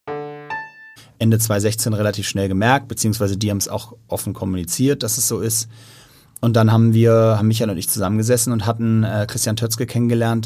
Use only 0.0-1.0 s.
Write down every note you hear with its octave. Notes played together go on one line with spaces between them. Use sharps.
D3
A5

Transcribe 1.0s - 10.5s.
Ende 2016 relativ schnell gemerkt, beziehungsweise die haben es auch offen kommuniziert, dass es so ist. Und dann haben wir, haben Michael und ich zusammengesessen und hatten äh, Christian Tötzke kennengelernt